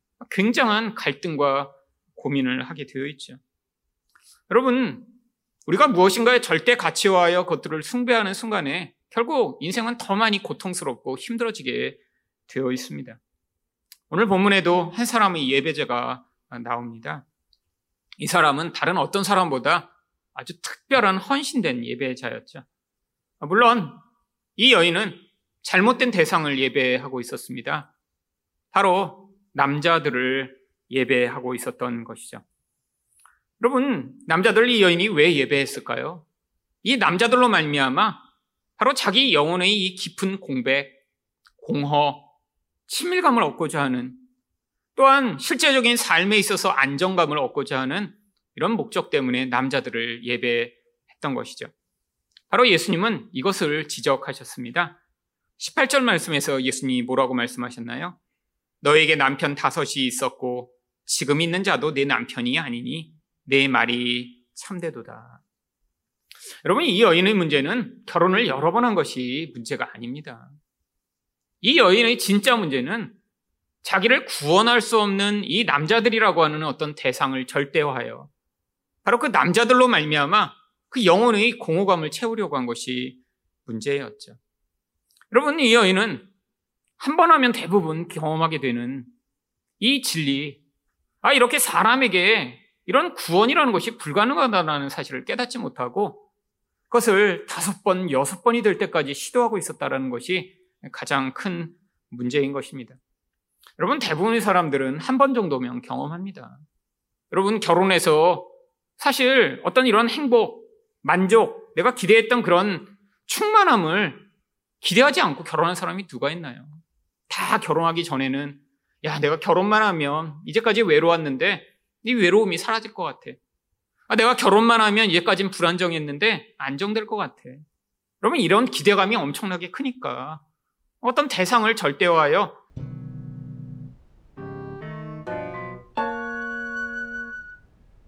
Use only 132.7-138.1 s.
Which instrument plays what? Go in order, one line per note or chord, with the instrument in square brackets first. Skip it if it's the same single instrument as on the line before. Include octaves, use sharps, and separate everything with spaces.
[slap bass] B2 D3 D#3 F#3
[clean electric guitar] F2 G#2 C#3 [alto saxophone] G4
[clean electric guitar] D#3 D#4 [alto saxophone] A3
[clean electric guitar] G2 D4 [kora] B2 [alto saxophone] F3
[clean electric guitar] B1 B4 C6
[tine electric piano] A#3 [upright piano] C#5 [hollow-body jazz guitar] A5 [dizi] F#6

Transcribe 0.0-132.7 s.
굉장한 갈등과 고민을 하게 되어 있죠. 여러분, 우리가 무엇인가에 절대 가치화하여 그것들을 숭배하는 순간에 결국 인생은 더 많이 고통스럽고 힘들어지게 되어 있습니다. 오늘 본문에도 한 사람의 예배자가 나옵니다. 이 사람은 다른 어떤 사람보다 아주 특별한 헌신된 예배자였죠. 물론 이 여인은 잘못된 대상을 예배하고 있었습니다. 바로 남자들을 예배하고 있었던 것이죠. 여러분, 남자들 이 여인이 왜 예배했을까요? 이 남자들로 말미암아 바로 자기 영혼의 이 깊은 공백, 공허, 친밀감을 얻고자 하는 또한 실제적인 삶에 있어서 안정감을 얻고자 하는 이런 목적 때문에 남자들을 예배했던 것이죠. 바로 예수님은 이것을 지적하셨습니다. 18절 말씀에서 예수님이 뭐라고 말씀하셨나요? 너에게 남편 다섯이 있었고 지금 있는 자도 내 남편이 아니니 내 말이 참되도다. 여러분, 이 여인의 문제는 결혼을 여러 번한 것이 문제가 아닙니다. 이 여인의 진짜 문제는 자기를 구원할 수 없는 이 남자들이라고 하는 어떤 대상을 절대화하여 바로 그 남자들로 말미암아 그 영혼의 공허감을 채우려고 한 것이 문제였죠. 여러분, 이 여인은 한번 하면 대부분 경험하게 되는 이 진리, 아, 이렇게 사람에게 이런 구원이라는 것이 불가능하다는 사실을 깨닫지 못하고 그것을 다섯 번, 여섯 번이 될 때까지 시도하고 있었다는 것이 가장 큰 문제인 것입니다. 여러분, 대부분의 사람들은 한번 정도면 경험합니다. 여러분, 결혼해서 사실 어떤 이런 행복, 만족, 내가 기대했던 그런 충만함을 기대하지 않고 결혼한 사람이 누가 있나요? 다 결혼하기 전에는 야, 내가 결혼만 하면 이제까지 외로웠는데 이 외로움이 사라질 것 같아. 아, 내가 결혼만 하면 이제까지는 불안정했는데 안정될 것 같아. 그러면 이런 기대감이 엄청나게 크니까 어떤 대상을 절대화하여